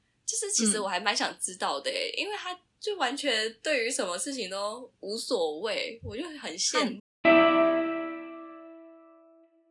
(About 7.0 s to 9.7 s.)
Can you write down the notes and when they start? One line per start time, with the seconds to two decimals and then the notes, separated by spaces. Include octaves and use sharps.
7.25 E4 D5 E5